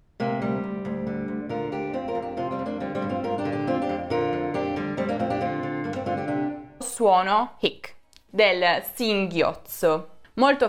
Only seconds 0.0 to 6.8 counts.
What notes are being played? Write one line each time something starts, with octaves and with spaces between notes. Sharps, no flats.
C3 A#3
D2 G3
D2
D2
D3
D2
D3 F4 A#4
D2 D4 G4
F2 C4 F4
F4 A#4
F2
D4 G4
C3 C4 F4
G3 C4
F2
A#3 D4
D3 G3 C4
G3 C4
G2
C4 F4
G2 F4 A#4
D4 G4
D3
D4 G4
F2 C4 F4
D4 G4
F2
D3 F4 A#4
F2
F2 D4 G4
D3 G3
F2 G3 C4
A#3 D4
F2 C4 F4
D4 G4
D3 C4 F4
D3
G2 A#3
G3 C4
D3 C4 F4
D4 G4
C3 D4 G4